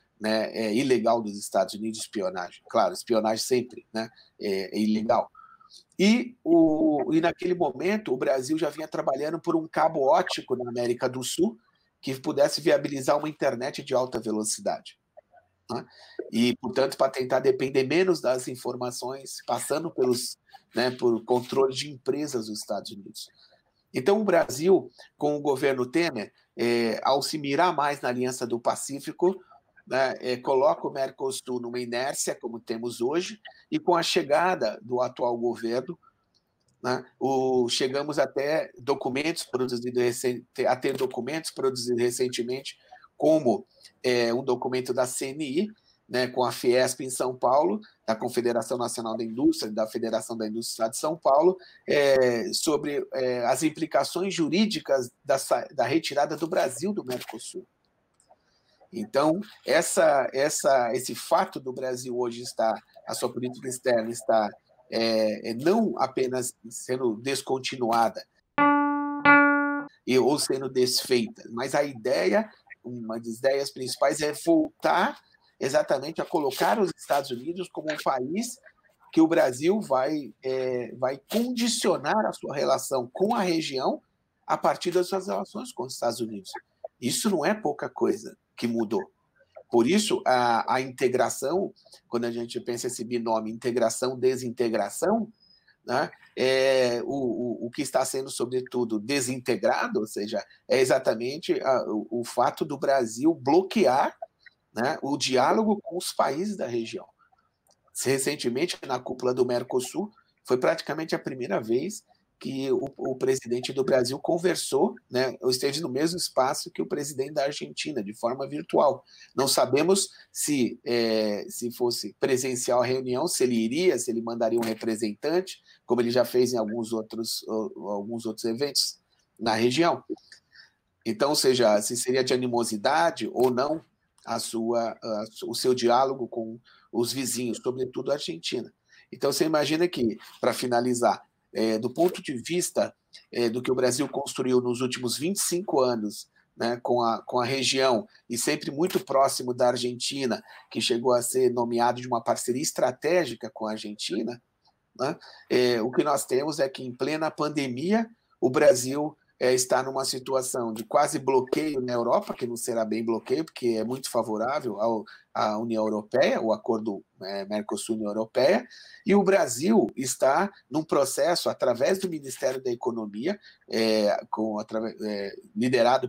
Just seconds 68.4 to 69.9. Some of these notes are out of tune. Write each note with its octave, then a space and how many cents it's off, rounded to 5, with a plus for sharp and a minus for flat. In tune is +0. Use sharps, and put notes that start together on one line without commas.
D4 -30
D4 -40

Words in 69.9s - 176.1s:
e, ou sendo desfeita, mas a ideia, uma das ideias principais é voltar exatamente a colocar os Estados Unidos como um país que o Brasil vai, é, vai condicionar a sua relação com a região a partir das suas relações com os Estados Unidos. Isso não é pouca coisa que mudou. Por isso, a, a integração, quando a gente pensa esse binômio integração-desintegração, né, é, o, o, o, que está sendo, sobretudo, desintegrado, ou seja, é exatamente a, o, o, fato do Brasil bloquear né, o diálogo com os países da região. Recentemente, na cúpula do Mercosul, foi praticamente a primeira vez que o, o, presidente do Brasil conversou, né, esteve no mesmo espaço que o presidente da Argentina, de forma virtual. Não sabemos se, é, se fosse presencial a reunião, se ele iria, se ele mandaria um representante, como ele já fez em alguns outros, alguns outros eventos na região. Então, seja, se seria de animosidade ou não a sua, a, o seu diálogo com os vizinhos, sobretudo a Argentina. Então, você imagina que, para finalizar, é, do ponto de vista é, do que o Brasil construiu nos últimos 25 anos né, com, a, com a região e sempre muito próximo da Argentina, que chegou a ser nomeado de uma parceria estratégica com a Argentina, né, é, o que nós temos é que em plena pandemia o Brasil é, está numa situação de quase bloqueio na Europa, que não será bem bloqueio, porque é muito favorável ao, à União Europeia, o acordo é, Mercosul-União Europeia, e o Brasil está num processo, através do Ministério da Economia, é, com, é, liderado